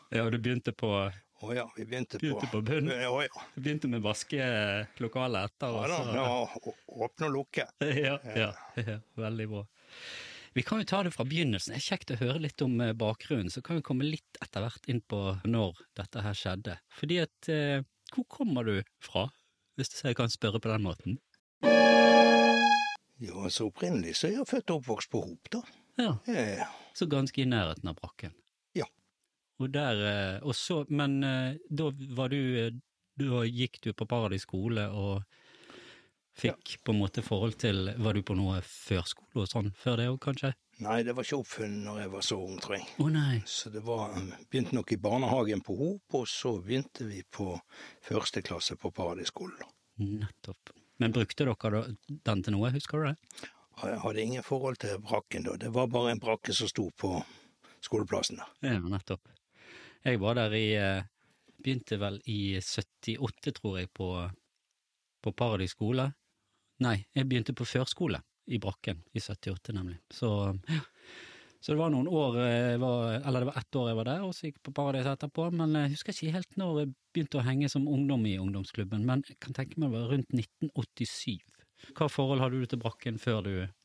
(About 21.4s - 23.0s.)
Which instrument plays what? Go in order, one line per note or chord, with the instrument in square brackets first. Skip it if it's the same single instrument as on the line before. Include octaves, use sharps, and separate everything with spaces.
[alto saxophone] A#3 [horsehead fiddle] C#5 D5 [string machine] G#5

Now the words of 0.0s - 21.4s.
Ja, og du begynte på å ja, vi begynte, begynte på, på bunnen. Ja, ja. Vi begynte med vaskelokalet etter. Ja, da, ja, åpne og lukke. ja, ja, ja, veldig bra. Vi kan jo ta det fra begynnelsen. Det er kjekt å høre litt om eh, bakgrunnen, så kan vi komme litt etter hvert inn på når dette her skjedde. Fordi at eh, Hvor kommer du fra, hvis jeg kan spørre på den måten?